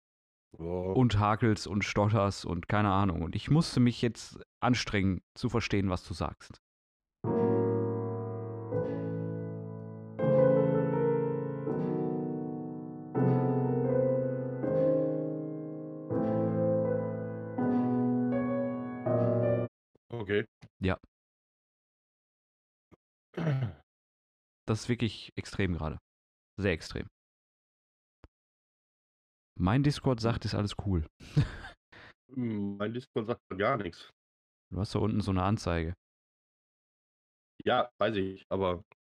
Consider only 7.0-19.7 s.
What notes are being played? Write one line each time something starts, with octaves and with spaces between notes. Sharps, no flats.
A2 F#3 A#3 C#4
A2 E3 A3 C#4 B4
C#3 E3 A3 C5
B4
A4
A4
A#4
D#3 F#3 B3 A4
C3 F3 G#3 B3 A4
A#4
C5
B4
D#3 G#3 C#4 C5
A2 E3 A3 C4 B4
C5
B4
B2 G#3 B3
C#5
A#2 F#3 B3 D#5
D5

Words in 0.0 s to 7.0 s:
Oh. Und hakelst und stotterst und keine Ahnung. Und ich musste mich jetzt anstrengen, zu verstehen, was du sagst.